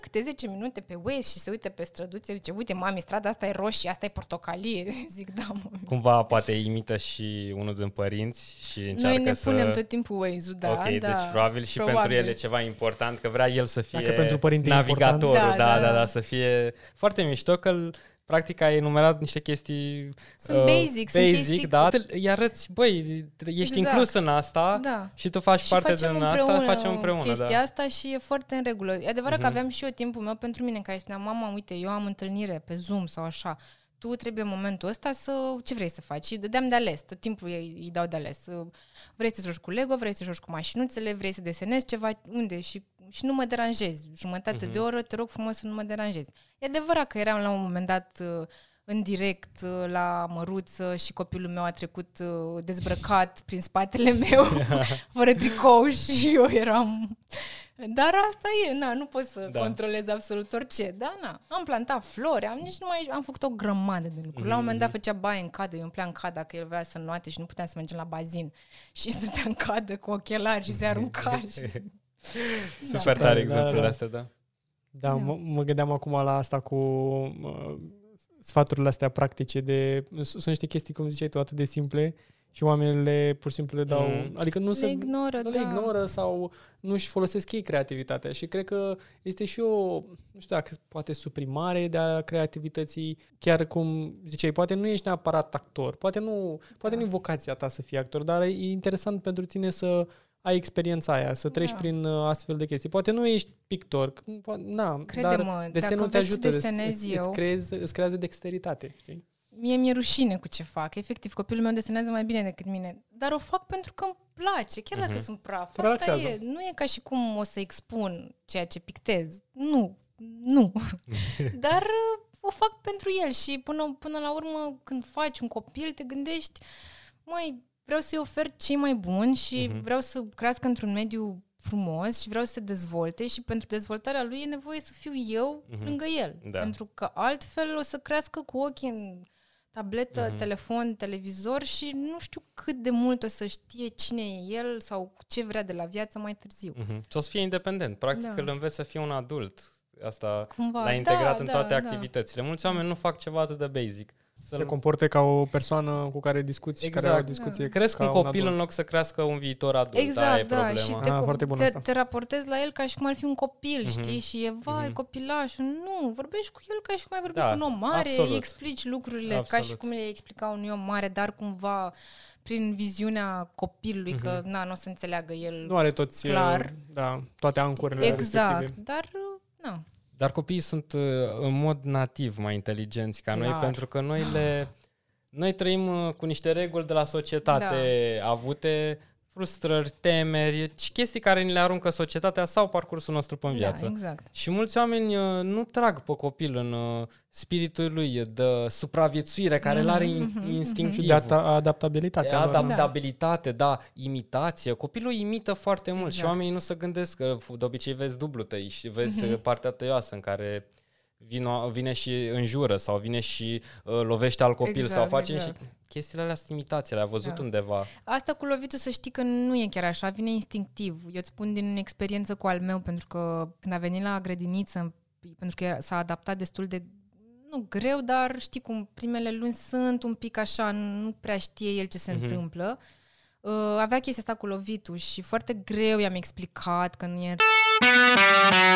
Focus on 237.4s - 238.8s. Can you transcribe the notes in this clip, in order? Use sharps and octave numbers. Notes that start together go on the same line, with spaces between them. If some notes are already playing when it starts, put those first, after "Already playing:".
Already playing: A4
B3
G3
F#3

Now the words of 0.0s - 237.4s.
câte 10 minute pe Waze și se uită pe străduțe, zice, uite mami, strada asta e roșie, asta e portocalie. Zic, da, mă. Cumva poate imită și unul din părinți și încearcă Noi ne să... punem tot timpul Waze-ul, da, ok, da. deci probabil și probabil. pentru el e ceva important, că vrea el să fie Dacă pentru părinte e navigatorul, important. da, Da, da, da, da, da. da, să fie foarte mișto că îl- practic ai enumerat niște chestii Sunt basic, sunt basic chestii- da, îi arăți, băi, ești Exact. inclus în asta Da. și tu faci și parte facem din împreună, asta, facem împreună, chestia da. asta și e foarte în regulă. E adevărat Mhm. că aveam și eu timpul meu pentru mine, în care spuneam, mama, uite, eu am întâlnire pe Zoom sau așa, tu trebuie în momentul ăsta să, ce vrei să faci? Și dădeam de ales, tot timpul îi, îi dau de ales. Vrei să joci cu Lego, vrei să joci cu mașinuțele, vrei să desenezi ceva, unde? Și, și nu mă deranjezi. Jumătate Mhm. de oră, te rog frumos să nu mă deranjezi. E adevărat că eram la un moment dat uh, în direct uh, la măruță și copilul meu a trecut uh, dezbrăcat prin spatele meu, fără tricou și eu eram... Dar asta e, na, nu pot să Da. da. controlez absolut orice. Da, na, am plantat flori, am, nici nu mai, am făcut o grămadă de lucruri. La un moment dat făcea baie în cadă, eu îmi în cadă că el vrea să noate și nu puteam să mergem la bazin. Și stătea în cadă cu ochelari și se arunca. Și... Super Da, tare da, exemplul da. astea, da. Da, Da. mă, mă gândeam acum la asta cu uh, sfaturile astea practice de... Sunt niște chestii, cum ziceai tu, atât de simple și oamenii le pur și simplu le dau... Mm. Adică nu Le se... ignoră, nu da. le ignoră sau nu își folosesc ei creativitatea și cred că este și o, nu știu dacă poate suprimare de a creativității, chiar cum ziceai, poate nu ești neapărat actor, poate nu, poate Da. nu e vocația ta să fii actor, dar e interesant pentru tine să ai experiența aia, să treci Da. prin uh, astfel de chestii. Poate nu ești pictor, po- na, Crede-mă, dar desenul dacă te vezi ce ajută, îți, desenez îți, eu- îți, creezi, îți creează dexteritate, știi? Mie mi-e rușine cu ce fac. Efectiv, copilul meu desenează mai bine decât mine. Dar o fac pentru că îmi place, chiar dacă Mhm. sunt praf. Te Asta relaxează. e. Nu e ca și cum o să expun ceea ce pictez. Nu. Nu. Dar uh, o fac pentru el și până, până la urmă, când faci un copil, te gândești, măi, vreau să-i ofer cei mai buni și Mhm. vreau să crească într-un mediu frumos și vreau să se dezvolte și pentru dezvoltarea lui e nevoie să fiu eu Mhm. lângă el. Da. Pentru că altfel o să crească cu ochii în tabletă, Mhm. telefon, televizor și nu știu cât de mult o să știe cine e el sau ce vrea de la viață mai târziu. Mhm. Și o să fie independent. Practic Da. îl înveți să fie un adult. Asta Cumva, l-ai integrat da, în da, toate da. activitățile. Mulți oameni nu fac ceva atât de basic. Se comporte ca o persoană cu care discuți și care are o Exact. discuție Cresc ca un copil adult. în loc să crească un viitor adult. Aia e Exact, da, problema. și Ah, te, foarte bun te, asta. te raportezi la el ca și cum ar fi un copil, Mhm. știi? Și e, vai, Mhm. copilașul. Nu, vorbești cu el ca și cum ai vorbit Da, cu un om mare, absolut. îi explici lucrurile ca și Absolut. cum le explica unui om mare, dar cumva prin viziunea copilului, că Mhm. na, nu o să înțeleagă el Nu are toți, Clar. uh, da, toate ancurile exact, respective. dar na, Dar copiii sunt uh, în mod nativ mai inteligenți ca noi, Clar. pentru că noi le... Noi trăim uh, cu niște reguli de la societate Da. avute, frustrări, temeri, și chestii care ni le aruncă societatea sau parcursul nostru pe viață. da, exact. Și mulți oameni uh, nu trag pe copil în uh, spiritul lui de supraviețuire care îl are Mhm, in- mhm, mhm. instinctiv. Și de ata- adaptabilitatea. lor. Adaptabilitate, da. imitație. Copilul imită foarte mult și Exact. oamenii nu se gândesc că de obicei vezi dublu tăi și vezi Mhm. uh, partea tăioasă în care vine, vine și înjură sau vine și uh, lovește al copil Exact, sau face exact. și chestiile alea sunt imitații, le-a văzut Da. undeva. Asta cu lovitul să știi că nu e chiar așa, vine instinctiv. Eu îți spun din experiență cu al meu, pentru că când a venit la grădiniță, pentru că era- s-a adaptat destul de nu greu, dar știi cum, primele luni sunt un pic așa, nu prea știe el ce se Mhm. întâmplă. Uh, avea chestia asta cu lovitul și foarte greu i-am explicat că nu e în